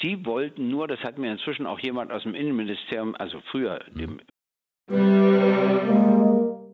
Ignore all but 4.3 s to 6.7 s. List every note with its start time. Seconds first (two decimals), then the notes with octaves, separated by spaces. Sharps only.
4.91 C3 G3 B4
5.85 G#3 A#3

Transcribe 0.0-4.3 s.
Die wollten nur, das hat mir inzwischen auch jemand aus dem Innenministerium, also früher, dem